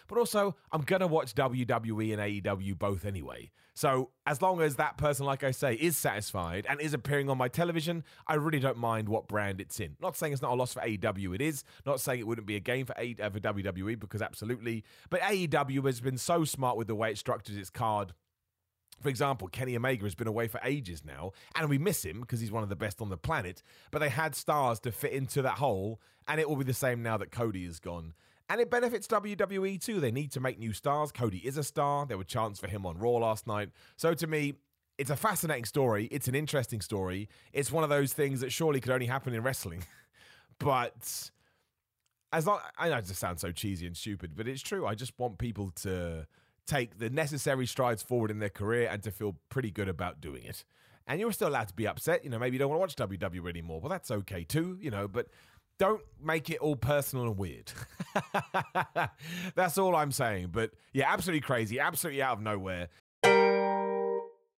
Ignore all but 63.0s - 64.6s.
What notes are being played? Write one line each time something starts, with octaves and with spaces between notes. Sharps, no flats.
G3 A#4 G5